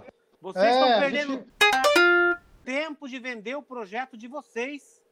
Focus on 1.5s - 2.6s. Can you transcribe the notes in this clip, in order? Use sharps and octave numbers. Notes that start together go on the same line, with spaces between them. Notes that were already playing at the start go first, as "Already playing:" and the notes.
G#4
C4
D5
F4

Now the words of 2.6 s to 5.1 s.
tempo de vender o projeto de vocês.